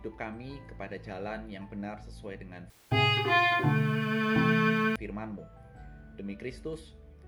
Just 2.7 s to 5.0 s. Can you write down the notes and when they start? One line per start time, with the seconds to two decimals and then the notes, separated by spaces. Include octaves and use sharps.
2.92 A2 C3 G#4
3.28 F4
3.64 B2 D3 A3
4.36 C3 E3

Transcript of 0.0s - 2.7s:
hidup kami kepada jalan yang benar sesuai dengan